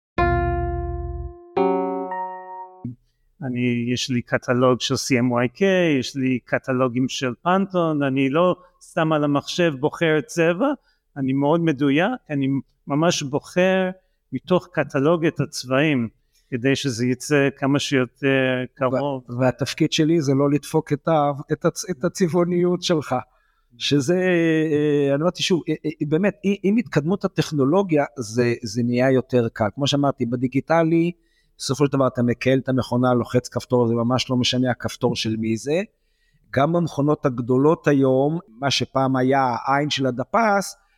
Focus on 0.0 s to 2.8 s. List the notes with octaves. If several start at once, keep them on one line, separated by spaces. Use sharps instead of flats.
A#1 D#2 B2 F4
F#3 C#4 G4
A#5